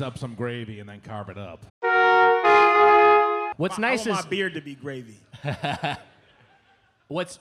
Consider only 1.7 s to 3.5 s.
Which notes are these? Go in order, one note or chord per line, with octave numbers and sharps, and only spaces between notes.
F#4 A#4
F4 G#4
F4 G#4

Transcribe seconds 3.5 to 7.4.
What's I- nice I want is my beard to be gravy. what's